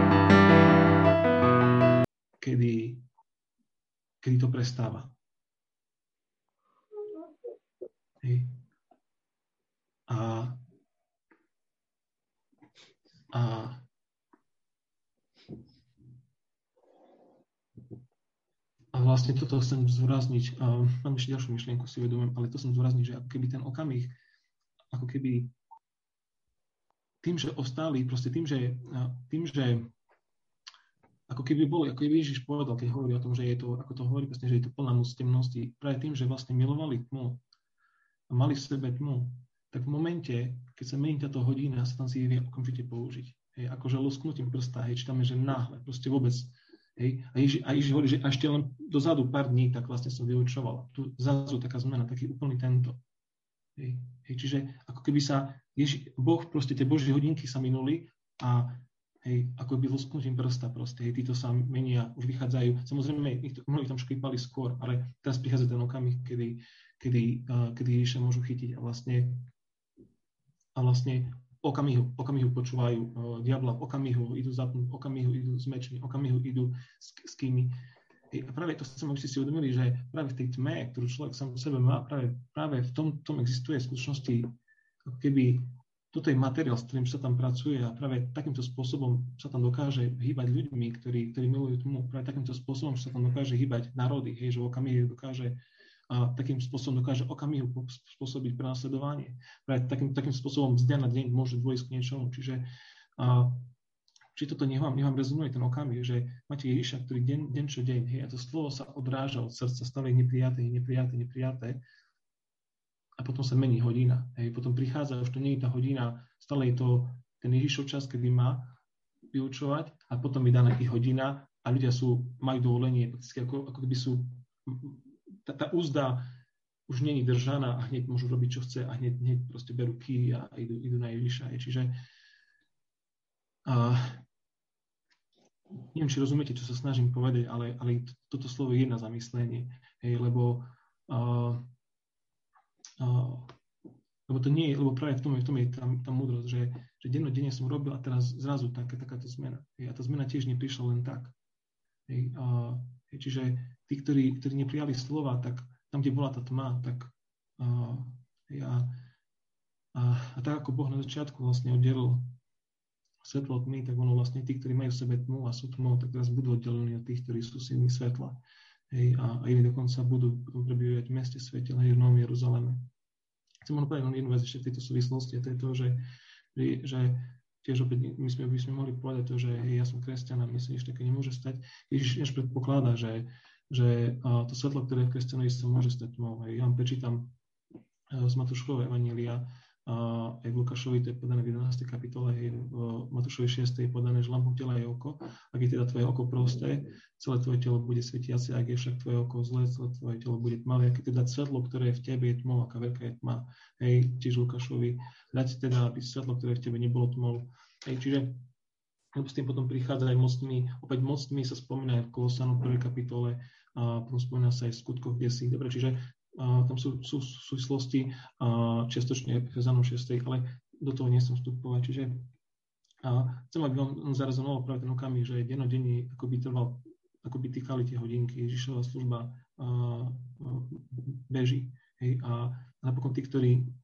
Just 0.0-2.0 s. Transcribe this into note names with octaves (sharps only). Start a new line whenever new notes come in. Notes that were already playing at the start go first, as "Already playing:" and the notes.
Already playing: G2 E3 G3
G2
G3
E3
G2
G2
E4
B3
B2
B2
E4